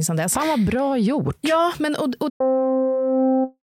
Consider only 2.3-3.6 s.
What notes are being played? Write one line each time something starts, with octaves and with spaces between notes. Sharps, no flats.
C4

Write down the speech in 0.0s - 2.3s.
sedan dess. Fan vad bra gjort. Ja, men, och, och